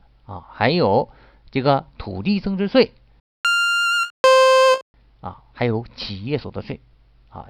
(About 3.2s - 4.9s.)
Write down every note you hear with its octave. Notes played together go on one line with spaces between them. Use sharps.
F6
C5